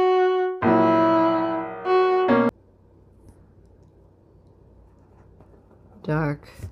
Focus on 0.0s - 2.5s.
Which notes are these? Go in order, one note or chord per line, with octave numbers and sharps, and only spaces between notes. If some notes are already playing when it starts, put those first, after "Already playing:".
Already playing: F#4
A#1 A#2 F#3 E4
F#4
B2 A#3 C#4